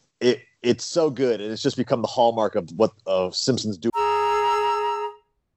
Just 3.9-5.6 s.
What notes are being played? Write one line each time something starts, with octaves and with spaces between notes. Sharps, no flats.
G#4 A#5 E6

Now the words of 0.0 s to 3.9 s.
it it's so good and it's just become the hallmark of what uh, simpsons do